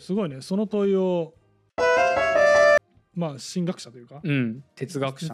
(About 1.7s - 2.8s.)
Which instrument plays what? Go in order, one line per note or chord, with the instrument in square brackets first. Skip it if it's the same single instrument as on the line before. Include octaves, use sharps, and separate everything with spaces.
[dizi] B4 [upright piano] E5
[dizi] C5 [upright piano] F5
[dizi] C#5 [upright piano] E5
[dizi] D5 [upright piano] D#5
[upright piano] E5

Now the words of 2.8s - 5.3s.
まあ神学者というか、うん、哲学者。